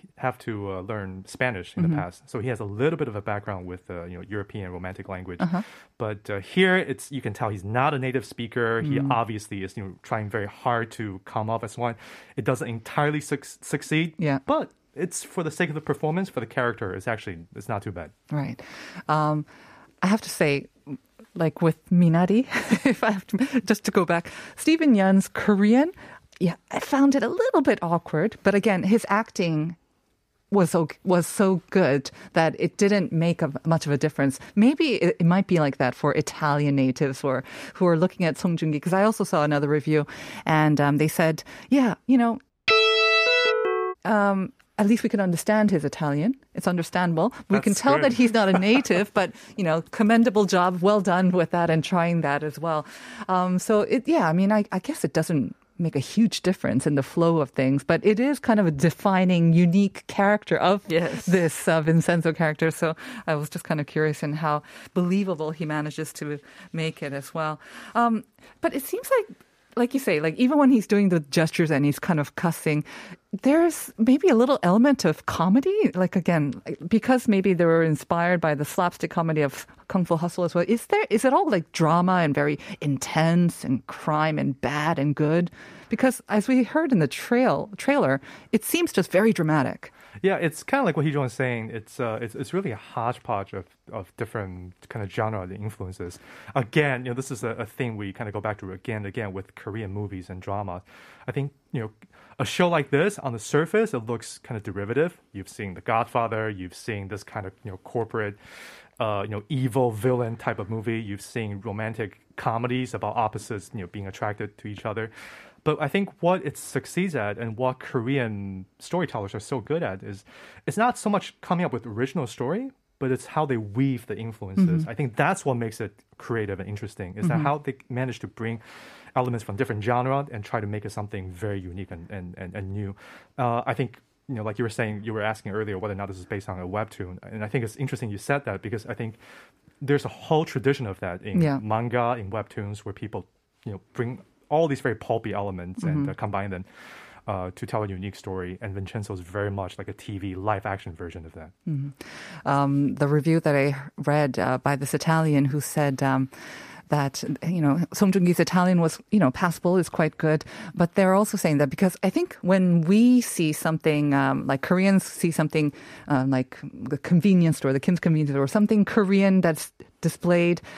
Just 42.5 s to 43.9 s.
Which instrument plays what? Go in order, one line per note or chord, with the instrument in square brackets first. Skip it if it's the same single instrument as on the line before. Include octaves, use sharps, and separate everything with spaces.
[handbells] A4 [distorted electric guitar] E5
[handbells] B4
A4
F#4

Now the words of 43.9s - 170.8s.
Um, at least we can understand his Italian. It's understandable. We can tell good. that he's not a native, but you know, commendable job, well done with that and trying that as well. Um, so it, yeah, I mean, I, I guess it doesn't make a huge difference in the flow of things, but it is kind of a defining, unique character of Yes. this uh, Vincenzo character. So I was just kind of curious in how believable he manages to make it as well. Um, but it seems like, like you say, like even when he's doing the gestures and he's kind of cussing, there's maybe a little element of comedy, like again, because maybe they were inspired by the slapstick comedy of Kung Fu Hustle as well. Is there is it all like drama and very intense and crime and bad and good? Because as we heard in the trail trailer, it seems just very dramatic. Yeah, it's kind of like what Hee was saying. It's uh, it's it's really a hodgepodge of, of different kind of genre influences. Again, you know, this is a, a thing we kind of go back to again and again with Korean movies and dramas. I think you know a show like this on the surface it looks kind of derivative. You've seen The Godfather. You've seen this kind of you know corporate. Uh, you know, evil villain type of movie. You've seen romantic comedies about opposites, you know, being attracted to each other. But I think what it succeeds at and what Korean storytellers are so good at is it's not so much coming up with original story, but it's how they weave the influences. I think that's what makes it creative and interesting. Is that how they manage to bring elements from different genre and try to make it something very unique and and, and, and new. Uh, I think you know, like you were saying, you were asking earlier whether or not this is based on a webtoon, and I think it's interesting you said that because I think there's a whole tradition of that in Yeah. manga, in webtoons, where people, you know, bring all these very pulpy elements and uh, combine them uh, to tell a unique story. And Vincenzo is very much like a TV live action version of that. um, the review that I read uh, by this Italian who said um, that you know Song Joong-ki's Italian was you know passable is quite good, but they're also saying that because I think when we see something um, like Koreans see something uh, like the convenience store, the Kim's convenience store, something Korean that's displayed